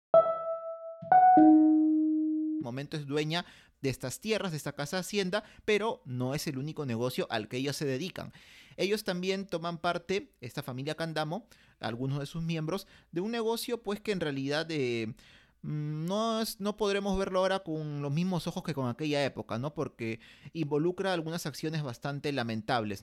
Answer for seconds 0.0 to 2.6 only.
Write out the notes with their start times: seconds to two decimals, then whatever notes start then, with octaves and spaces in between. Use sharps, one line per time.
0.14 E5
1.12 F#5
1.37 D#4